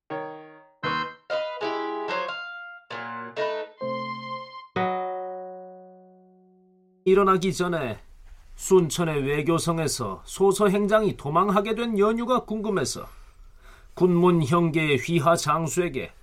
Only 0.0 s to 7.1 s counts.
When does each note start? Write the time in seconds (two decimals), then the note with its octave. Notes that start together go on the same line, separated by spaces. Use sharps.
0.10 D#3 C#5
0.83 D#2 B4 C6 C#6 E6 G6
1.30 B4 C5 D#5 F5
1.61 G#3 E4 G4
2.08 F3 F#3 C5 C#5
2.28 F5
2.91 A#2 E3 F#3
3.37 A3 D#4 G#4 B4
3.81 C3 A3 C5 C6
4.76 F#3 B4 D#5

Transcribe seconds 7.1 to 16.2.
일어나기 전에 순천의 외교성에서 소서 행장이 도망하게 된 연유가 궁금해서 군문 형계의 휘하 장수에게